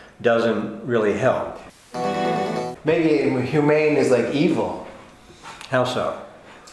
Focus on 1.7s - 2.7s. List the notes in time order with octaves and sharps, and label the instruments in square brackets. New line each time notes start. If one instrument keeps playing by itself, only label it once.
[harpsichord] B2 [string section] E3 B3 F#4
[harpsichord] G2
G2
A2
G2
A2
B2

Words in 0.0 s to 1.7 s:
doesn't really help.